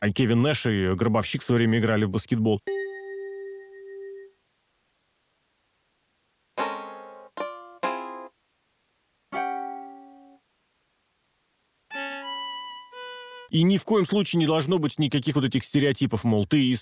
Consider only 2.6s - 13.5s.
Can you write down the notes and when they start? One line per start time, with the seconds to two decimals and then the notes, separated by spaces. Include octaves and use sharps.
2.67 G4 A#6
6.58 G#3 C4 C#4 A4 A#4
7.37 F4 D5
7.83 C4 E4 F4 G#4
9.32 C#4 G4 F#5 G5
11.92 C#4 A5
12.25 B5
12.93 B4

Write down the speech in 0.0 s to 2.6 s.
А Кевин Нэш и Гробовщик в свое время играли в баскетбол.